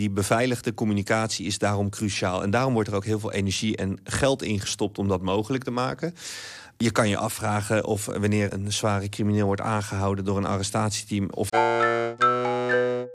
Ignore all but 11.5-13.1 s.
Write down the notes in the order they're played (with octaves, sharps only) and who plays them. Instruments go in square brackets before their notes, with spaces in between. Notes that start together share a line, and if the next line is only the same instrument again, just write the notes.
[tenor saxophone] A#2 [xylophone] F#5 A5
[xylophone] E6 A6
[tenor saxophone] B2 [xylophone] E6 G6
[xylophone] G#5
B4 G6 A6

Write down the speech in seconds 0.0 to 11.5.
Die beveiligde communicatie is daarom cruciaal. En daarom wordt er ook heel veel energie en geld ingestopt om dat mogelijk te maken. Je kan je afvragen of wanneer een zware crimineel wordt aangehouden door een arrestatieteam, of